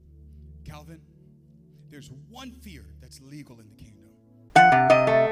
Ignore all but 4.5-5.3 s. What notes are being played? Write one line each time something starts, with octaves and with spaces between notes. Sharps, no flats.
F3 F#5
C3
C3 D#5
A3